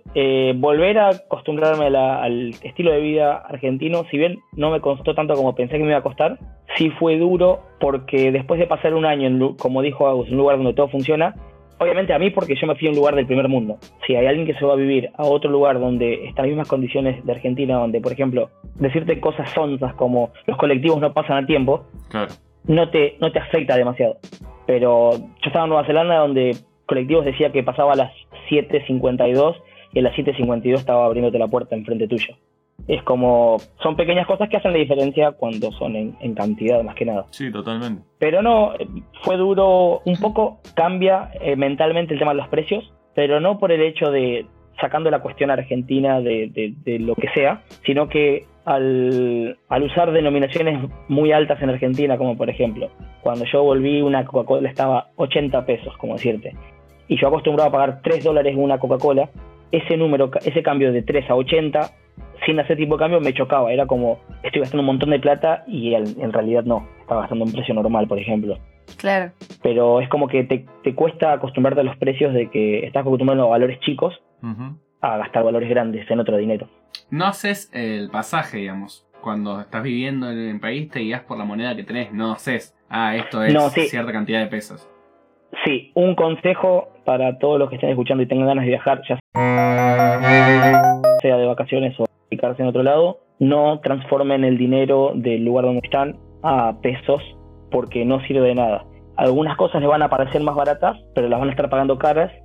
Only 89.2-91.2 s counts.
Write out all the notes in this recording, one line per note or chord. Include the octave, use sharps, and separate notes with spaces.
B2 A#5
F5
F#5
F5
C3
F5
F5
F#5
D#5